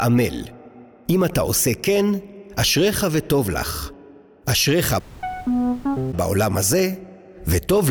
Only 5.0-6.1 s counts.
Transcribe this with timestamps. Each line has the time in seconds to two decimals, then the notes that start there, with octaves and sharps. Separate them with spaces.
5.23 F#5
5.47 B3
5.85 C#4
5.97 C3